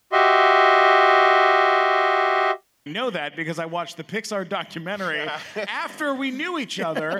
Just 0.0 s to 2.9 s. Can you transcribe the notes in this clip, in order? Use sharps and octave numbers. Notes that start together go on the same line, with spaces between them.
F#4 G4 D#5 E5 C6